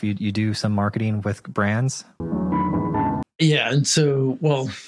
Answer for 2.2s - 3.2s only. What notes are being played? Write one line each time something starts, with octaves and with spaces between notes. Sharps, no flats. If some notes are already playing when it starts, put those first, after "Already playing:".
Already playing: E2
F#3
D#3 B5
E2 B5
C#2 A5